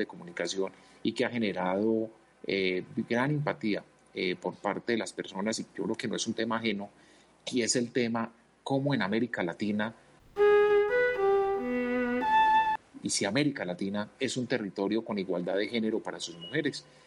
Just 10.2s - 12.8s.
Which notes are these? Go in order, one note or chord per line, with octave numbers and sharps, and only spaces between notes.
G#4
B4
G4
B3
A5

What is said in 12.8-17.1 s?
y si América Latina es un territorio con igualdad de género para sus mujeres.